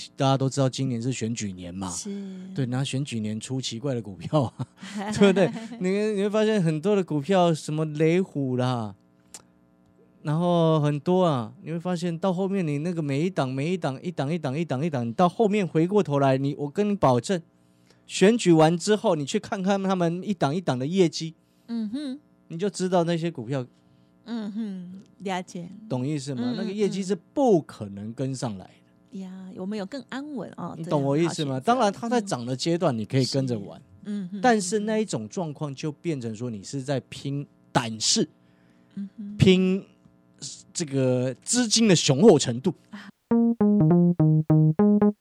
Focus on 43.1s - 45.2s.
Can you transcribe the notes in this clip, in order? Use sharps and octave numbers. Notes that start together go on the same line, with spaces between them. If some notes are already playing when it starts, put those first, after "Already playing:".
A#3
G#3
D#3
F3
D#3
D#3
G#3
G#3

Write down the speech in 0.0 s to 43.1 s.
大家都知道今年是选举年嘛，是，对，然后选举年出奇怪的股票啊，对不对？你你会发现很多的股票，什么雷虎啦，然后很多啊，你会发现到后面你那个每一档每一档一档一档一档一档，你到后面回过头来，你我跟你保证，选举完之后，你去看看他们一档一档的业绩，嗯哼。你就知道那些股票嗯哼，了解懂意思吗？嗯那个业绩是不可能跟上来的，呀，我们有更安稳哦。你懂我意思吗？当然，它在涨的阶段你可以跟着玩，嗯哼，但是那一种状况就变成说你是在拼胆识。嗯哼，拼这个资金的雄厚程度，